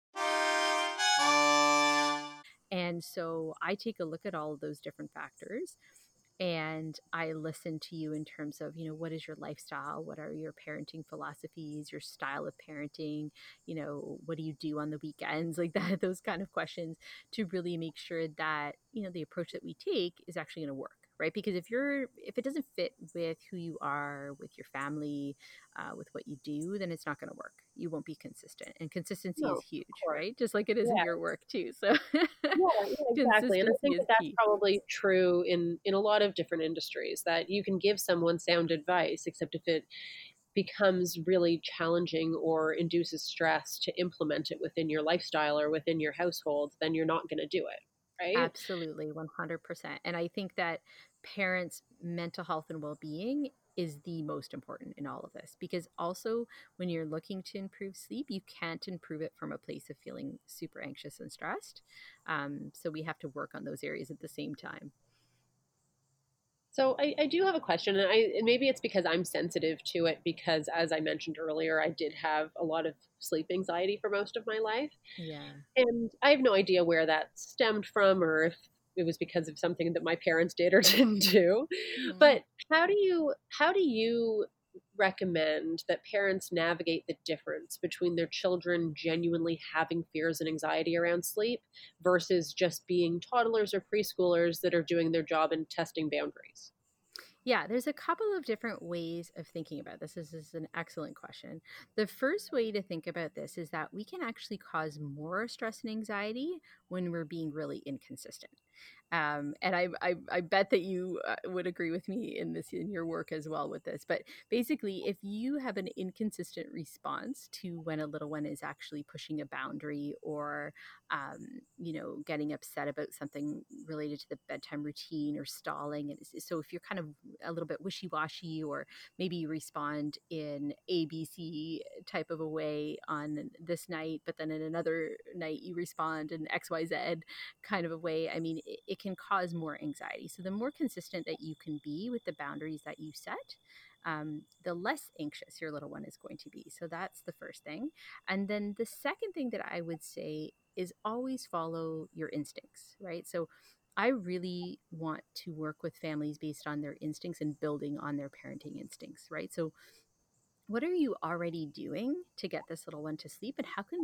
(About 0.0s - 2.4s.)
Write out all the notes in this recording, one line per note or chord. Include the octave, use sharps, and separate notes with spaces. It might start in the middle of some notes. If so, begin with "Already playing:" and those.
D#4 F4 G4
F#5 G#5
D3 D5 A5